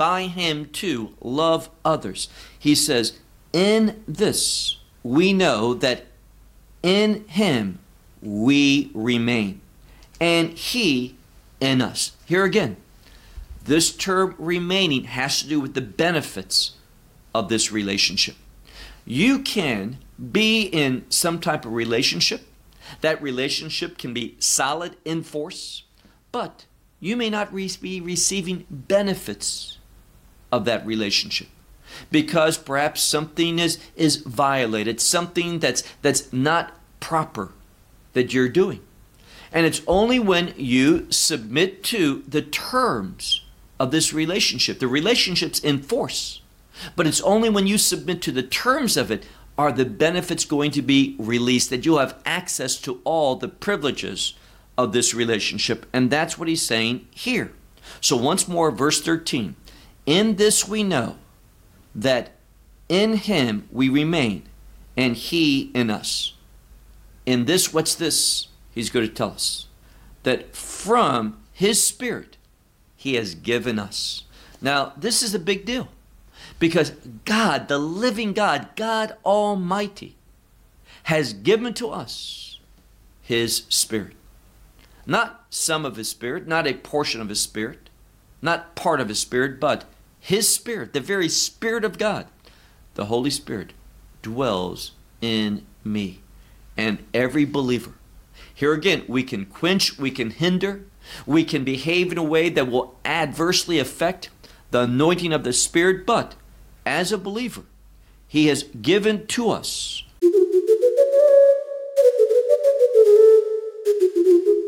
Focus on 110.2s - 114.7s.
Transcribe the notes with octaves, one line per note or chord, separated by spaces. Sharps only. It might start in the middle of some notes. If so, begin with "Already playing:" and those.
F4
G#4
F#4
F#4
A4
B4
C#5
C#5
D5
C#5
C#5
B4
A4
A4
B4
D5
C#5
B4
A4
G#4
A4
G#4
F#4
F4
F#4
F4
G#4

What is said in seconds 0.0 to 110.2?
by him to love others. He says, In this we know that in him we remain, and He in us. Here again, this term remaining has to do with the benefits of this relationship. You can be in some type of relationship. That relationship can be solid in force, but you may not re- be receiving benefits of that relationship because perhaps something is, is violated, something that's, that's not proper that you're doing. And it's only when you submit to the terms of this relationship. The relationship's in force. But it's only when you submit to the terms of it are the benefits going to be released, that you'll have access to all the privileges of this relationship. And that's what he's saying here. So, once more, verse 13 In this we know that in him we remain, and he in us. In this, what's this? He's going to tell us that from his spirit he has given us. Now, this is a big deal because God, the living God, God Almighty, has given to us his spirit. Not some of his spirit, not a portion of his spirit, not part of his spirit, but his spirit, the very spirit of God, the Holy Spirit, dwells in me and every believer. Here again, we can quench, we can hinder, we can behave in a way that will adversely affect the anointing of the Spirit, but as a believer, He has given to us